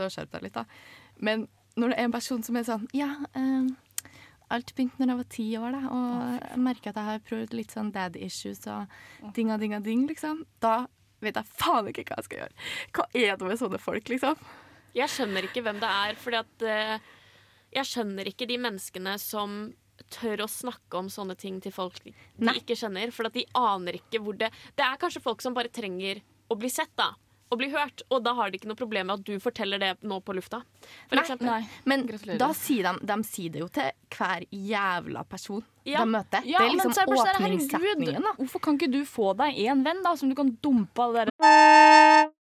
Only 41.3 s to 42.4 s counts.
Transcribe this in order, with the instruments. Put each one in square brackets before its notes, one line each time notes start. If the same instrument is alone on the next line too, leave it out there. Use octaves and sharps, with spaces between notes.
[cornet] D#4 [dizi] A5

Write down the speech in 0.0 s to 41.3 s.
Så skjerp deg litt, da. Men når det er en person som er sånn Ja, eh, alt begynte når jeg var ti år, da. Og jeg merker at jeg har prøvd litt sånn dad issues og dinga dinga ding, liksom. Da vet jeg faen ikke hva jeg skal gjøre. Hva er det med sånne folk, liksom? Jeg skjønner ikke hvem det er, fordi at eh, Jeg skjønner ikke de menneskene som tør å snakke om sånne ting til folk de Nei. ikke kjenner. For at de aner ikke hvor det Det er kanskje folk som bare trenger å bli sett, da. Og bli hørt. Og da har de ikke noe problem med at du forteller det nå på lufta. For Nei. Nei. Men Gratulerer. da sier de, de sier det jo til hver jævla person Ja. de møter. Ja, det er liksom er sånn, åpningssetningen. Hvorfor kan ikke du få deg en venn da, som du kan dumpe av dere